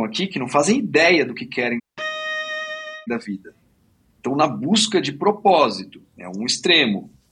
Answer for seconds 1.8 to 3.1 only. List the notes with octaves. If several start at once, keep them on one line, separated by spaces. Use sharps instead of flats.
D#5 A#6